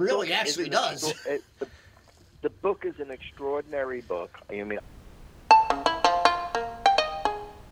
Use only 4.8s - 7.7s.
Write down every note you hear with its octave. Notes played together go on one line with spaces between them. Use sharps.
A5
C#3
E4
F3
F4
A#3
G5
D#5
G#4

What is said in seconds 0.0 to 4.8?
really actually does. extra- it- the, the book is an extraordinary book. I mean,